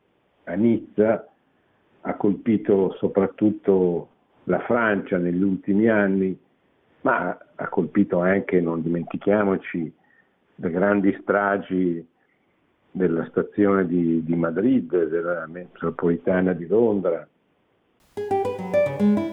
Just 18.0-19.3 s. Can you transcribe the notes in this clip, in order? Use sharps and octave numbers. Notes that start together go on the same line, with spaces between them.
G#4
G4
B4
F#3
D5
C#3
G#3
E4